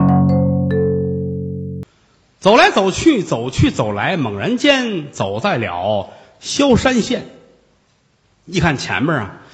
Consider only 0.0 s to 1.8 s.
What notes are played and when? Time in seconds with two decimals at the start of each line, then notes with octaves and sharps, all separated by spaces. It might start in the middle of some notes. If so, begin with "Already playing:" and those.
Already playing: F#2 C#3 F#3 A#3 C#4
0.09 F#5
0.29 C5
0.71 A4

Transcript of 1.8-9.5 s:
走来走去，走去走来，猛然间走在了萧山县。一看前面啊，